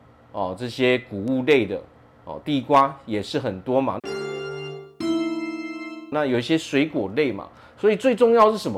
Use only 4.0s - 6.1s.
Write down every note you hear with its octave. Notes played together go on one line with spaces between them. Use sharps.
D2 G4 A4 F5 F6
A#3 D#4 E4 E5 C6 E6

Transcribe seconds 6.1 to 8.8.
那有一些水果类嘛，所以最重要是什么？